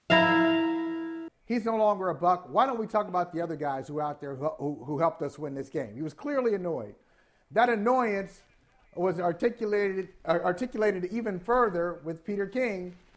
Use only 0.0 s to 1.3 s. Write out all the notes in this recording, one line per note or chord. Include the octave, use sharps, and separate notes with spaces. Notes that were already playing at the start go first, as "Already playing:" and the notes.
E4 A#4 E5 F5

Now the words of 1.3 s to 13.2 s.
he's no longer a buck. Why don't we talk about the other guys who are out there who, who, who helped us win this game? He was clearly annoyed. That annoyance was articulated uh, articulated even further with Peter King,